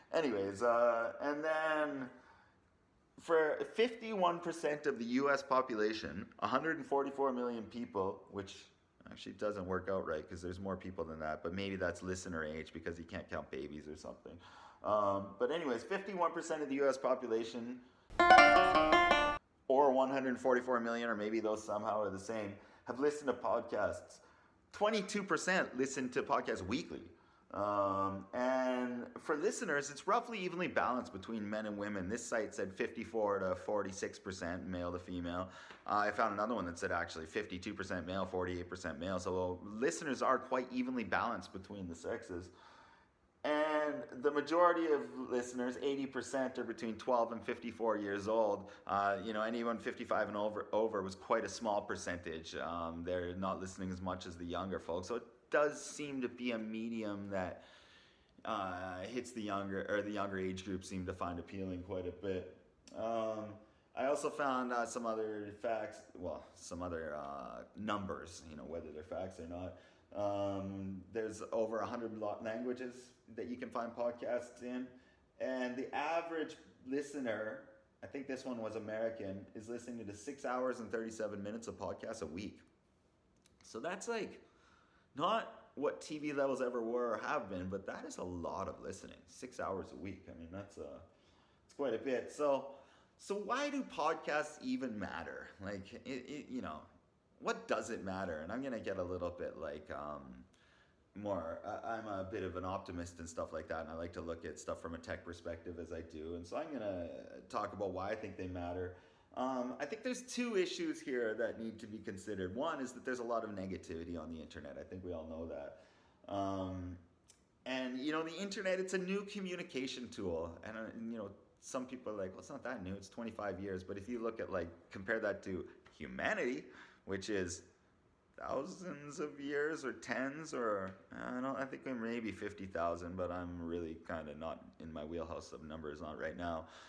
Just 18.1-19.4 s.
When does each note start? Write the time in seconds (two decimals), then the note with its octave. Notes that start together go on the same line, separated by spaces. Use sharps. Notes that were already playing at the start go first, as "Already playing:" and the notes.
18.19 F4
18.30 F#5
18.38 D4 D5 F5
18.56 F#3
18.75 D#3
18.92 F4
19.11 D4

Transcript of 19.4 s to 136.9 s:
or 144 million, or maybe those somehow are the same, have listened to podcasts. 22% listen to podcasts weekly. Um, and for listeners, it's roughly evenly balanced between men and women. This site said 54 to 46% male to female. Uh, I found another one that said actually 52% male, 48% male. So listeners are quite evenly balanced between the sexes. And the majority of listeners, 80%, are between 12 and 54 years old. Uh, you know, anyone 55 and over, over was quite a small percentage. Um, they're not listening as much as the younger folks. So it does seem to be a medium that uh, hits the younger, or the younger age group seem to find appealing quite a bit. Um, I also found uh, some other facts, well, some other uh, numbers, you know, whether they're facts or not. Um, there's over 100 languages that you can find podcasts in. And the average listener, I think this one was American, is listening to six hours and 37 minutes of podcasts a week. So that's like not what TV levels ever were or have been, but that is a lot of listening. Six hours a week. I mean, that's a, uh, it's quite a bit. So, so why do podcasts even matter? Like, it, it, you know, what does it matter? And I'm gonna get a little bit like um, more. I, I'm a bit of an optimist and stuff like that, and I like to look at stuff from a tech perspective as I do. And so I'm gonna talk about why I think they matter. Um, I think there's two issues here that need to be considered. One is that there's a lot of negativity on the internet. I think we all know that. Um, and you know, the internet it's a new communication tool, and, uh, and you know, some people are like, well, it's not that new. It's 25 years. But if you look at like compare that to humanity which is thousands of years or tens or I don't I think maybe 50,000 but I'm really kind of not in my wheelhouse of numbers not right now.